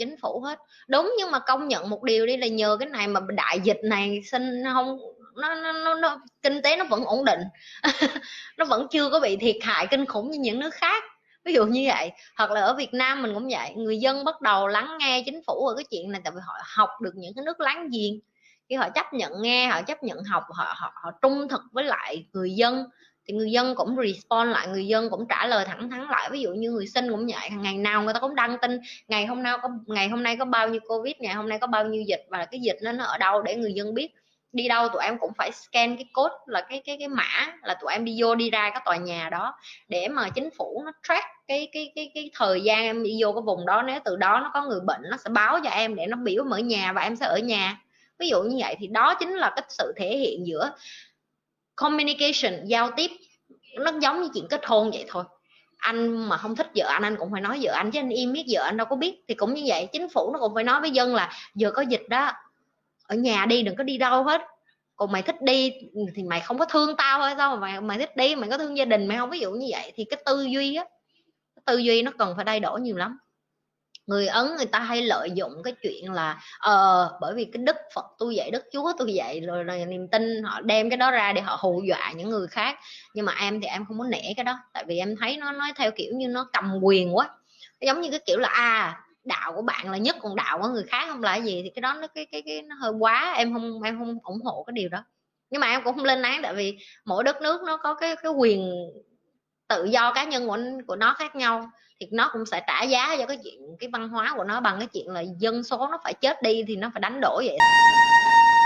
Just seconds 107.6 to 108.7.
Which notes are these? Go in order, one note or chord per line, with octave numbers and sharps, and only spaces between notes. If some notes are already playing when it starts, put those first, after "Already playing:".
Already playing: A#5
A#5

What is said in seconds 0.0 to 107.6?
chính phủ hết. Đúng, nhưng mà công nhận một điều đi là nhờ cái này mà đại dịch này sinh không nó, nó, nó, nó kinh tế nó vẫn ổn định. Nó vẫn chưa có bị thiệt hại kinh khủng như những nước khác. Ví dụ như vậy. Hoặc là ở Việt Nam mình cũng vậy. Người dân bắt đầu lắng nghe chính phủ ở cái chuyện này tại vì họ học được những cái nước láng giềng. Khi họ chấp nhận nghe họ chấp nhận học họ họ, họ trung thực với lại người dân. Thì người dân cũng respond lại người dân cũng trả lời thẳng thắn lại. Ví dụ như người sinh cũng vậy. Ngày nào người ta cũng đăng tin ngày hôm nay có ngày hôm nay có bao nhiêu covid ngày hôm nay có bao nhiêu dịch và cái dịch nó nó ở đâu để người dân biết đi đâu tụi em cũng phải scan cái code là cái cái cái mã là tụi em đi vô đi ra cái tòa nhà đó để mà chính phủ nó track cái cái cái cái thời gian em đi vô cái vùng đó. Nếu từ đó nó có người bệnh, nó sẽ báo cho em để nó biểu mở nhà và em sẽ ở nhà. Ví dụ như vậy thì đó chính là cái sự thể hiện giữa communication, giao tiếp. Nó giống như chuyện kết hôn vậy thôi. Anh mà không thích vợ anh anh cũng phải nói vợ anh, chứ anh im biết vợ anh đâu có biết. Thì cũng như vậy, chính phủ nó cũng phải nói với dân là giờ có dịch đó ở nhà đi đừng có đi đâu hết. Còn mày thích đi thì mày không có thương tao thôi sao mà mày mày thích đi mày có thương gia đình mày không? Ví dụ như vậy thì cái tư duy á tư duy nó cần phải thay đổi nhiều lắm. Người ấn người ta hay lợi dụng cái chuyện là ờ bởi vì cái đức phật tôi dạy đức chúa tôi dạy rồi, rồi niềm tin họ đem cái đó ra để họ hù dọa những người khác. Nhưng mà em thì em không muốn nể cái đó tại vì em thấy nó nói theo kiểu như nó cầm quyền quá. Giống như cái kiểu là à đạo của bạn là nhất còn đạo của người khác không? Là gì? Thì cái đó nó, cái cái cái nó hơi quá, em không em không ủng hộ cái điều đó. Nhưng mà em cũng không lên án, tại vì mỗi đất nước nó có cái cái quyền tự do cá nhân của của nó khác nhau. Thì nó cũng sẽ trả giá cho cái chuyện, cái văn hóa của nó bằng cái chuyện là dân số nó phải chết đi thì nó phải đánh đổi vậy